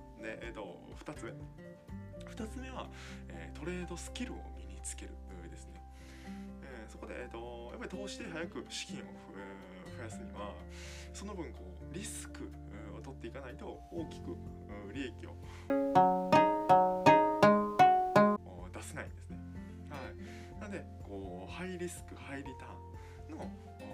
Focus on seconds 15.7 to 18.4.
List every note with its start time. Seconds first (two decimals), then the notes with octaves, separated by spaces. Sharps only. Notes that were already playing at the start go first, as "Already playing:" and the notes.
Already playing: C#4 G#4
15.95 F#3
16.32 D#4 G#4
16.69 F#3
17.06 D#4 G#4
17.43 G#3
17.79 F#4
18.16 G#3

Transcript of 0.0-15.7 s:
い、で、えーと、と2つ目 2つ目は、えー、トレードスキルを身につけるですね。えー、そこで、えーと、やっぱり投資で早く資金を増やすにはその分こうリスクを取っていかないと大きく利益を